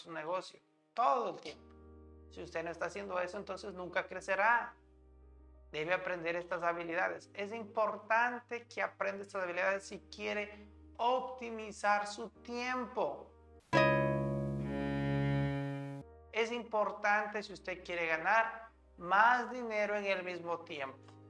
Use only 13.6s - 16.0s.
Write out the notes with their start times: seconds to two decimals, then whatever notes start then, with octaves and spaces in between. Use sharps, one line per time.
13.73 C#2 E4 C#5 D#5
14.63 C#3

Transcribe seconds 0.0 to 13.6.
su negocio. Todo el tiempo. Si usted no está haciendo eso, entonces nunca crecerá. Debe aprender estas habilidades. Es importante que aprenda estas habilidades si quiere optimizar su tiempo.